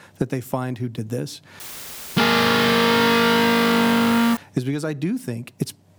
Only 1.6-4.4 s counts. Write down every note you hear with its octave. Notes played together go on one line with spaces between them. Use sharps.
A#3 G#4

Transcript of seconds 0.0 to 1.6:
that they find who did this